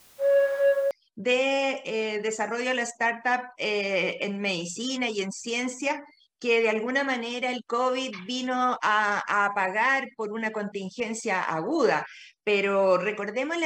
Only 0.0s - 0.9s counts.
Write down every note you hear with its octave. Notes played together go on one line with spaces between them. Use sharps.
C#5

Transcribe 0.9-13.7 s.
de eh, desarrollo de la startup eh, en medicina y en ciencia, que de alguna manera el COVID vino a, a apagar por una contingencia aguda. Pero recordémosle